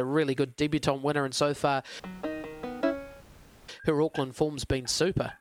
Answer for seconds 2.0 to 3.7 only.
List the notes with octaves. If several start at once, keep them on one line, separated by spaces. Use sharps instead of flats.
F#3
D#3 D#4
D#3
B3
C#4 E4